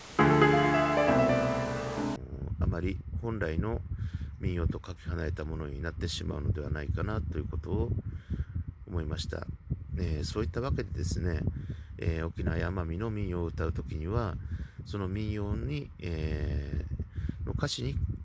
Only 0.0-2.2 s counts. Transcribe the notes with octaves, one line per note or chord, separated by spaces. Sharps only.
D2 D3 F3 A3 G#4
A4
G#4
F4
F4
E5
E5
D5
C2 B2 A3 C4 E5
E5
D5
E5
C3 G#3 D4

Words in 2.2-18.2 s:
あまり本来の民謡とかけ離れたものになってしまうのではないかなということを思いました。えー、そういったわけでですね、えー、沖縄や奄美の民謡を歌うときには、その民謡に、えー、の歌詞に、